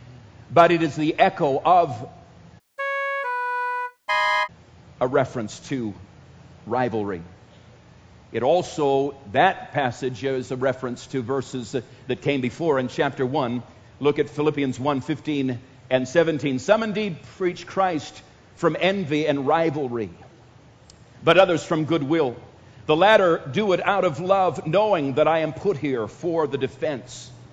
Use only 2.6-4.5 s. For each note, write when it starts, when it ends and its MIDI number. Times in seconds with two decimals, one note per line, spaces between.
2.79 3.23 73
3.23 3.86 71
4.09 4.43 75
4.09 4.43 80
4.09 4.43 83
4.09 4.43 84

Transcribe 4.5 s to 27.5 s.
a reference to rivalry. It also, that passage is a reference to verses that came before in chapter 1. Look at Philippians 1 15 and 17. Some indeed preach Christ from envy and rivalry, but others from goodwill. The latter do it out of love, knowing that I am put here for the defense